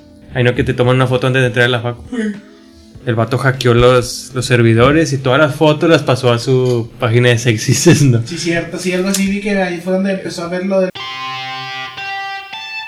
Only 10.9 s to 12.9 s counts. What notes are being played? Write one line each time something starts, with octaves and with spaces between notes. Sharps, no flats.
G4 C6
G4
A5